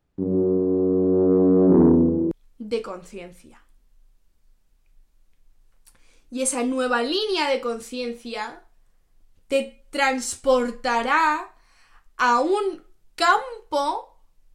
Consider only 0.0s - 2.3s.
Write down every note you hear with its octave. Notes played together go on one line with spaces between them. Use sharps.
F#2
E2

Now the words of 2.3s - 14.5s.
de conciencia. Y esa nueva línea de conciencia te transportará a un campo